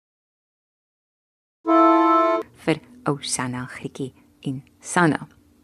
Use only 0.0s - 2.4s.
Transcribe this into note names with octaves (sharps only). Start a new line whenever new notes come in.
E4 F4 A4